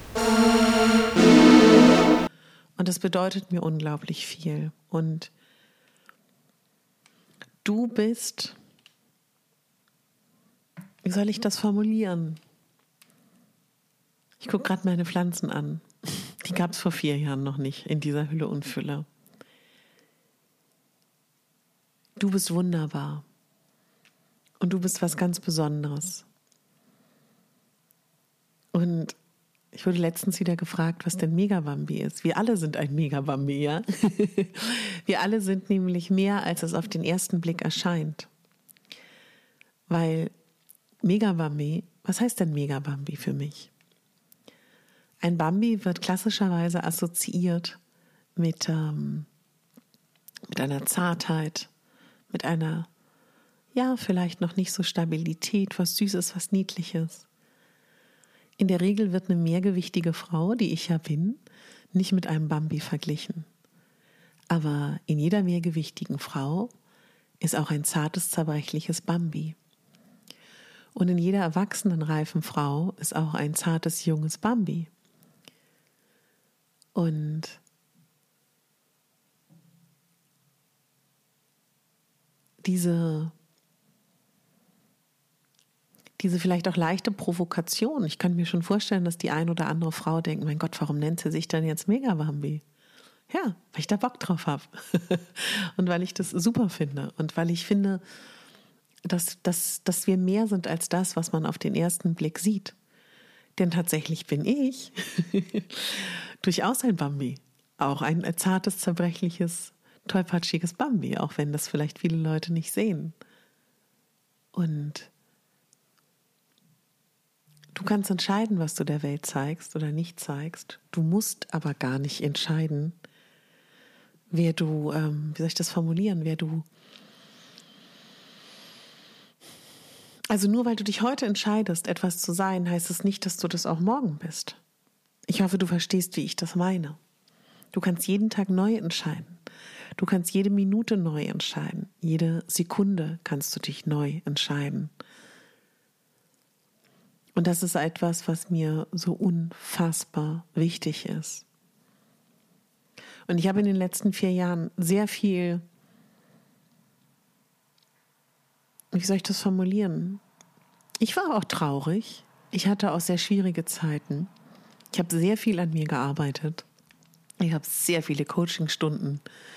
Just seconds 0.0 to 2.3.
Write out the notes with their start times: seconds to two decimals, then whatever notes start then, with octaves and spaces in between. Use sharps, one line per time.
0.15 A3 A#3 F6
1.16 F3 A3 B3 D#4 A4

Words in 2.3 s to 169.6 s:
Und das bedeutet mir unglaublich viel. Und du bist, wie soll ich das formulieren? Ich gucke gerade meine Pflanzen an. Die gab es vor vier Jahren noch nicht in dieser Hülle und Fülle. Du bist wunderbar. Und du bist was ganz Besonderes. Und ich wurde letztens wieder gefragt, was denn Megabambi ist. Wir alle sind ein Megabambi, ja? Wir alle sind nämlich mehr, als es auf den ersten Blick erscheint. Weil Megabambi, was heißt denn Megabambi für mich? Ein Bambi wird klassischerweise assoziiert mit, ähm, mit einer Zartheit, mit einer, ja, vielleicht noch nicht so Stabilität, was Süßes, was Niedliches. In der Regel wird eine mehrgewichtige Frau, die ich ja bin, nicht mit einem Bambi verglichen. Aber in jeder mehrgewichtigen Frau ist auch ein zartes, zerbrechliches Bambi. Und in jeder erwachsenen reifen Frau ist auch ein zartes, junges Bambi. Und diese, diese vielleicht auch leichte Provokation. Ich kann mir schon vorstellen, dass die ein oder andere Frau denkt, mein Gott, warum nennt sie sich denn jetzt Megabambi? Ja, weil ich da Bock drauf habe. und weil ich das super finde. Und weil ich finde, dass, dass, dass wir mehr sind als das, was man auf den ersten Blick sieht. Denn tatsächlich bin ich durchaus ein Bambi. Auch ein zartes, zerbrechliches, tollpatschiges Bambi, auch wenn das vielleicht viele Leute nicht sehen. Und du kannst entscheiden, was du der Welt zeigst oder nicht zeigst. Du musst aber gar nicht entscheiden, wer du, ähm, wie soll ich das formulieren, wer du Also nur weil du dich heute entscheidest, etwas zu sein, heißt es nicht, dass du das auch morgen bist. Ich hoffe, du verstehst, wie ich das meine. Du kannst jeden Tag neu entscheiden. Du kannst jede Minute neu entscheiden. Jede Sekunde kannst du dich neu entscheiden. Und das ist etwas, was mir so unfassbar wichtig ist. Und ich habe in den letzten vier Jahren sehr viel, wie soll ich das formulieren? Ich war auch traurig. Ich hatte auch sehr schwierige Zeiten. Ich habe sehr viel an mir gearbeitet. Ich habe sehr viele Coachingstunden